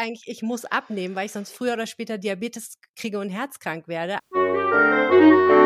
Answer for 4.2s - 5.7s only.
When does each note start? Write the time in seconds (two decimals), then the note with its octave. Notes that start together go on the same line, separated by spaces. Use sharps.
4.34 F#2 F#4
4.48 F#4
4.53 G4
4.71 D3 A3 C4 A#4
4.91 C5
5.09 F#2 F#4
5.19 D#4
5.30 F#4
5.46 D3 A3 C4